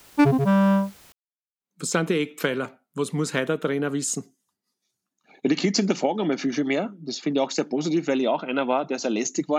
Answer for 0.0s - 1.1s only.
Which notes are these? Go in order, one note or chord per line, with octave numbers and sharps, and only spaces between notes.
D4
C#3
C4
C#3
G3